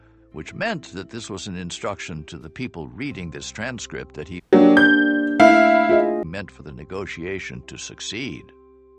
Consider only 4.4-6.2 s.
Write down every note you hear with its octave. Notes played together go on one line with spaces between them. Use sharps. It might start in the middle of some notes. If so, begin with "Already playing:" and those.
F#3 A#3 D4 G4
C5 G6
A3 E4 F5
F4 G#4 D#5